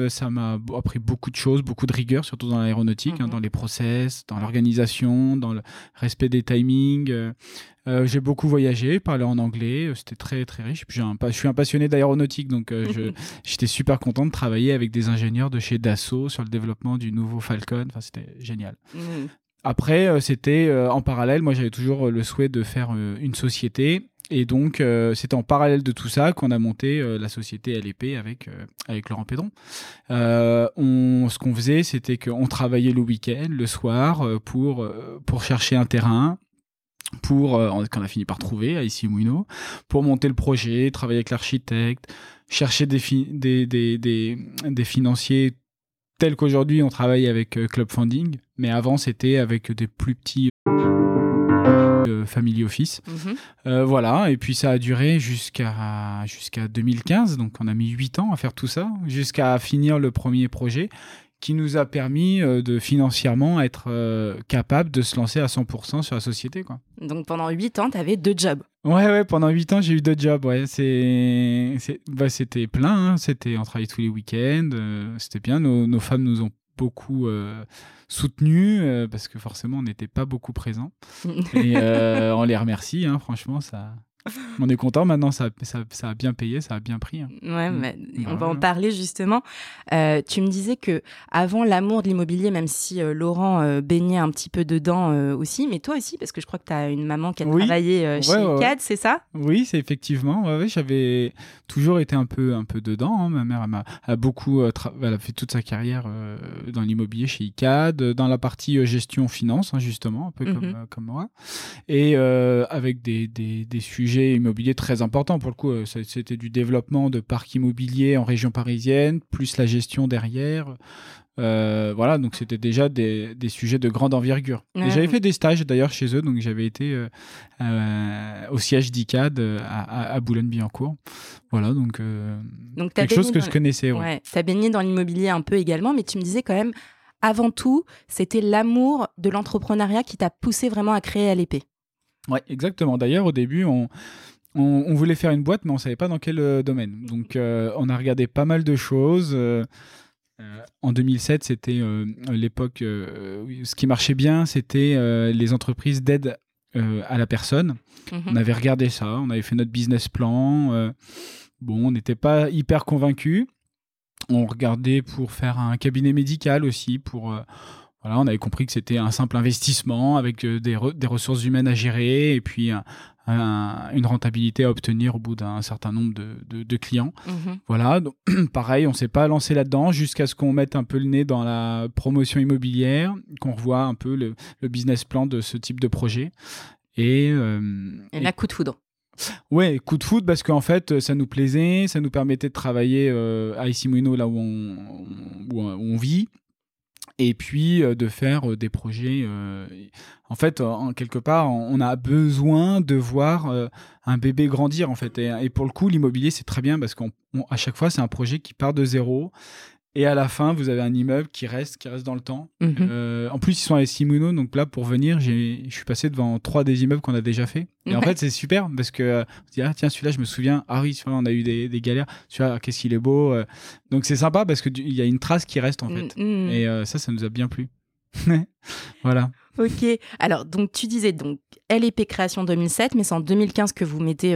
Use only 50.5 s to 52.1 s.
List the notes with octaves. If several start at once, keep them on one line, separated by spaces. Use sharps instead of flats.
D3 G3
G2
G2
D3
D3
G2
C3 C4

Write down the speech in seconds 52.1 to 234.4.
euh, family office. Mhm. Euh, voilà, et puis ça a duré jusqu'à jusqu'à 2015, donc on a mis 8 ans à faire tout ça, jusqu'à finir le premier projet qui nous a permis de financièrement être capable de se lancer à 100% sur la société. Quoi. Donc pendant 8 ans, tu avais deux jobs. Ouais, ouais, pendant 8 ans, j'ai eu deux jobs. Ouais, c'est, bah, c'était plein. Hein. C'était, on travaillait tous les week-ends. c'était bien. Nos, nos femmes nous ont beaucoup euh, soutenu euh, parce que forcément on n'était pas beaucoup présents. Et euh, on les remercie hein, franchement ça on est content maintenant, ça, ça, ça, a bien payé, ça a bien pris. Hein. Ouais, mm. mais on va en parler justement. Euh, tu me disais que avant l'amour de l'immobilier, même si euh, Laurent euh, baignait un petit peu dedans aussi, mais toi aussi, parce que je crois que tu as une maman qui a travaillé chez CAD, c'est ça? Oui, c'est effectivement. Ouais, j'avais toujours été un peu, un peu dedans. Hein. Ma mère elle a, beaucoup, elle a fait toute sa carrière dans l'immobilier chez ICAD, dans la partie gestion finance, hein, justement, un peu comme, mm-hmm. comme moi, et avec des, des, des sujets immobilier très important. Pour le coup, euh, c'était du développement de parcs immobiliers en région parisienne, plus la gestion derrière. Euh, voilà, donc c'était déjà des, sujets de grande envergure. Et j'avais fait des stages d'ailleurs chez eux, donc j'avais été euh, au siège d'ICAD à, Boulogne-Billancourt. Voilà, donc, donc quelque chose que je connaissais. Ouais. Tu as baigné dans l'immobilier un peu également, mais tu me disais quand même, avant tout, c'était l'amour de l'entrepreneuriat qui t'a poussé vraiment à créer LP. Ouais, exactement. D'ailleurs, au début, on, on, voulait faire une boîte, mais on savait pas dans quel euh, domaine. Donc, euh, on a regardé pas mal de choses. Euh, en 2007, c'était l'époque. ce qui marchait bien, c'était les entreprises d'aide à la personne. Mhm. On avait regardé ça, on avait fait notre business plan. bon, on n'était pas hyper convaincus. On regardait pour faire un cabinet médical aussi, pour voilà, on avait compris que c'était un simple investissement avec euh, des, des, ressources humaines à gérer et puis une rentabilité à obtenir au bout d'un certain nombre de, de, clients. Mhm. Voilà, donc, pareil, on s'est pas lancé là-dedans jusqu'à ce qu'on mette un peu le nez dans la promotion immobilière, qu'on revoie un peu le, le, business plan de ce type de projet. Et, euh, et coup de foudre. Ouais, coup de foudre parce qu'en fait, ça nous plaisait, ça nous permettait de travailler euh, à Isimouino, là où on, où on vit, et puis euh, de faire euh, des projets. Euh, en fait, en quelque part, on a besoin de voir un bébé grandir en fait. Et, pour le coup, l'immobilier c'est très bien parce qu'à chaque fois c'est un projet qui part de zéro et à la fin, vous avez un immeuble qui reste, qui reste dans le temps. Mhm. Euh, en plus, ils sont à Simuno, donc là, pour venir, je suis passé devant trois des immeubles qu'on a déjà fait. Et en fait, c'est super parce que euh, on se dit, ah, tiens, celui-là, je me souviens. Ah oui, on a eu des, des galères. Celui-là, qu'est-ce qu'il est beau. Euh. Donc c'est sympa parce que il y a une trace qui reste en fait. Mm, mm. Et ça, ça nous a bien plu. voilà. Ok. Alors, donc tu disais donc LEP création 2007, mais c'est en 2015 que vous mettez